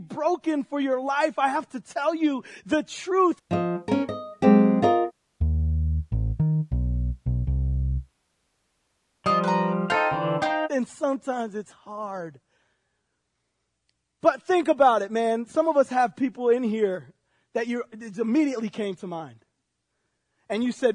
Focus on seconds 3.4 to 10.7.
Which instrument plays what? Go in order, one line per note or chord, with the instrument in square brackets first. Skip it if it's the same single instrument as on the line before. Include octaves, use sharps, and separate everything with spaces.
[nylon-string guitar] F3 D#5
C#4 A#4
D#5
F#3 G#3 C4 G4
F4 A#4 D#5
[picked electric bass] D#2
A1
D#3
B1
B1
C2
[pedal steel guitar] F3 G3 [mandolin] F4 D#5
[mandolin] B4 A#5
[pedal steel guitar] D#4 A4 F5 [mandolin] F4 C5 G5
[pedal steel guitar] D3 E3 D4
[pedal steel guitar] D#4 A#5 [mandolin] C5 F5 G5